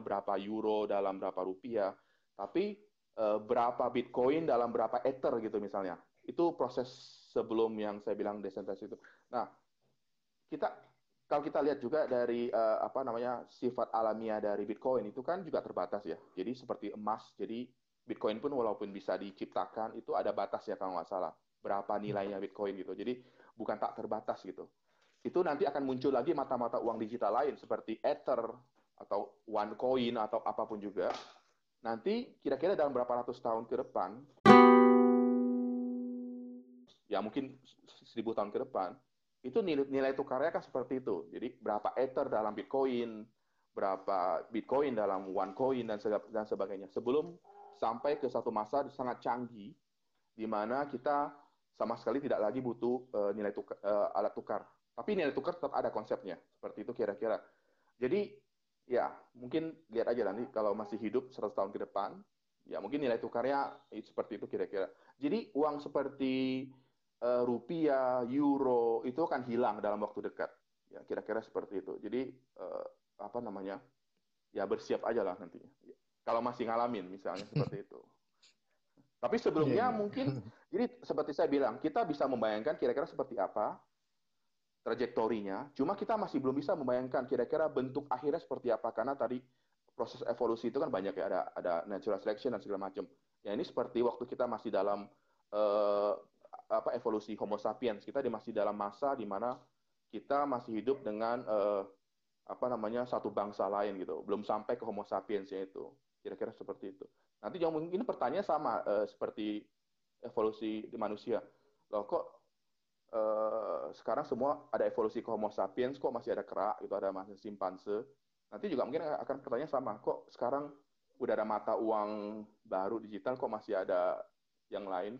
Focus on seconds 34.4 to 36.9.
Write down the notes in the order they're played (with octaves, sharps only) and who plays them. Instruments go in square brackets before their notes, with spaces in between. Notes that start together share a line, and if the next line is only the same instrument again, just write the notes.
[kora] B3 F#4 G4